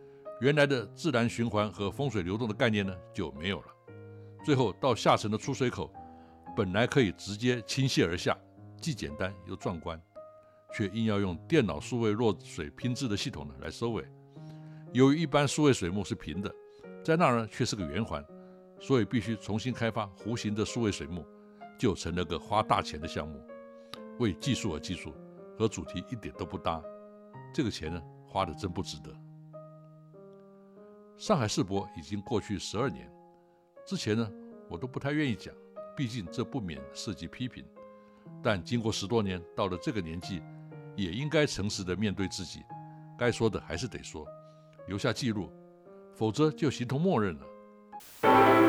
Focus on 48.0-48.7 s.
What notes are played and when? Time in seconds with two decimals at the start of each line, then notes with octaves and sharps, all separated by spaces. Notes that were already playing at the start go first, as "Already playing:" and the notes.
48.23 A2 G3 C4 A4
48.35 G4
48.46 E4